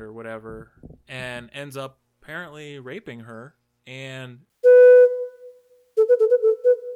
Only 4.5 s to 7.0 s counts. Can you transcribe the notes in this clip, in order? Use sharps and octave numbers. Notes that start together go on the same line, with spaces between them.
B4
A4
B4
A4
B4
A4
B4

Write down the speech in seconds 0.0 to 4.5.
or whatever and ends up apparently raping her and